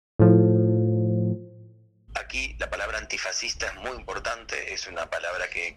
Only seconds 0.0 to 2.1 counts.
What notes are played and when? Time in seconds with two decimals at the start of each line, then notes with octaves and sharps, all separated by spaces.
0.19 A2 F3